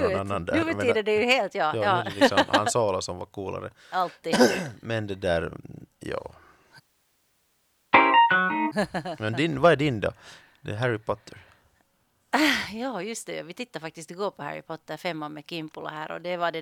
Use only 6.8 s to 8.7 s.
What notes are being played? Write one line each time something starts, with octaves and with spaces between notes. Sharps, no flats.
C#4 E4 G4 A#4 C5
A#5
F#3 F#6
A3 D#4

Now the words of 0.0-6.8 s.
någon annan där. Nu betyder det ju helt, ja. Ja, ja. Det liksom Han Solo som var coolare. Alltid. Men det där, ja.